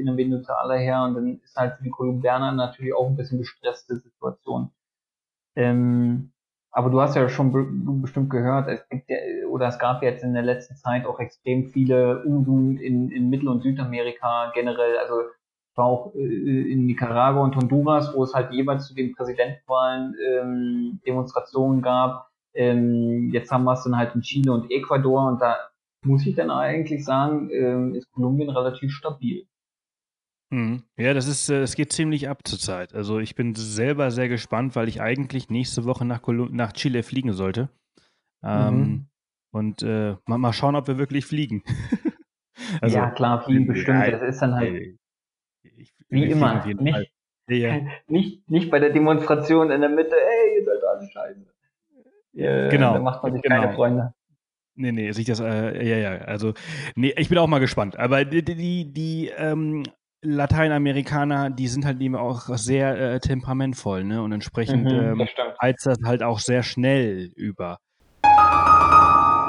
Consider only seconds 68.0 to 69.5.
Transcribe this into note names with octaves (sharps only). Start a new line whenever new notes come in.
G#5
D#6
D6
D#6
D6
D#6
D6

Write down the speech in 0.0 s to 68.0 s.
viele Venezuela her und dann ist halt für die Kolumbianer natürlich auch ein bisschen gestresste Situation. Ähm, aber du hast ja schon be bestimmt gehört, es gibt ja, oder es gab jetzt in der letzten Zeit auch extrem viele Unruhen in, in Mittel- und Südamerika generell. Also ich war auch äh, in Nicaragua und Honduras, wo es halt jeweils zu den Präsidentenwahlen ähm, Demonstrationen gab. Ähm, jetzt haben wir es dann halt in Chile und Ecuador und da muss ich dann eigentlich sagen, ähm, ist Kolumbien relativ stabil. Mhm. Ja, das ist, äh, das geht ziemlich ab zurzeit. Also ich bin selber sehr gespannt, weil ich eigentlich nächste Woche nach, Kolum nach Chile fliegen sollte. Ähm, Mhm. Und äh, mal, mal schauen, ob wir wirklich fliegen. Also, ja, klar, fliegen bestimmt. Das ist dann halt äh, ich- wie immer. Nicht, ja. nicht, nicht bei der Demonstration in der Mitte, ey, ihr seid alle scheiße. Äh, Genau, Da macht man sich genau. keine Freunde. Nee, nee, sich das, äh, ja, ja, also, nee, ich bin auch mal gespannt. Aber die, die, die, ähm, Lateinamerikaner, die sind halt eben auch sehr äh, temperamentvoll, ne? Und entsprechend ähm, das stimmt. heizt das halt auch sehr schnell über.